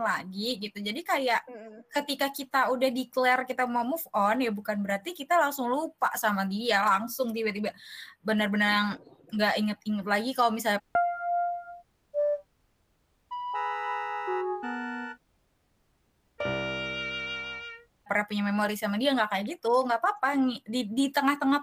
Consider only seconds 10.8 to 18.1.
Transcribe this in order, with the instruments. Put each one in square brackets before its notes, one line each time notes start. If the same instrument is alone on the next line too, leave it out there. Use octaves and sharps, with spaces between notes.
[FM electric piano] F5
[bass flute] D5
[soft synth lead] B5
[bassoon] G#4 [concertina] B4 A#5 E6
[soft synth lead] F#4
[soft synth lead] B3 [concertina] A#4 A5 F#6
[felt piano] C2 D5 [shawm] A#4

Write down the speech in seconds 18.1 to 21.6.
pernah punya memori sama dia nggak kayak gitu nggak apa-apa di di tengah-tengah